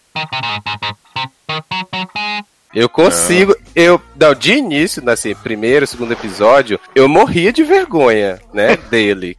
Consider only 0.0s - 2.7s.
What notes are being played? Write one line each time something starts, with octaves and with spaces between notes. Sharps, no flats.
D#3
C3
A#2
G#2
G#2
G#2
C3
D#3
F#3
F#3
G#3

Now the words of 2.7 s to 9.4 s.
Eu consigo, eu, não, de início, assim, primeiro, segundo episódio, eu morria de vergonha, né, dele.